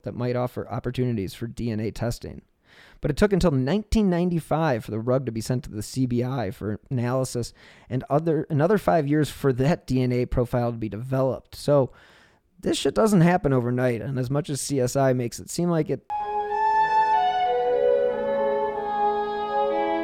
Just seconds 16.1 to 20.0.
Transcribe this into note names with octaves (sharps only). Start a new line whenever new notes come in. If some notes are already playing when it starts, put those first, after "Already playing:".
Already playing: G#5
G#3
A5
D#3
E3
F#5
B4
C#3
B2
A2
C#3 A4
A3
G#3
A3
G#3
A3 G#4
F#3
G#3
A3
A3 E4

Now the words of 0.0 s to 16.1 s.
that might offer opportunities for DNA testing. But it took until 1995 for the rug to be sent to the CBI for analysis and other another 5 years for that DNA profile to be developed. So this shit doesn't happen overnight and as much as CSI makes it seem like it